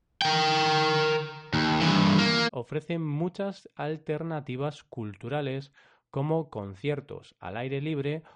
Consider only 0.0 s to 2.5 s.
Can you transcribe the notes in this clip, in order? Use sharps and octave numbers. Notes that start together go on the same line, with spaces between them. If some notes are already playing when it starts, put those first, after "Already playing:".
A#4 G5
D#2
G2 E3
A#3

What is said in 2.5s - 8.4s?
ofrecen muchas alternativas culturales como conciertos al aire libre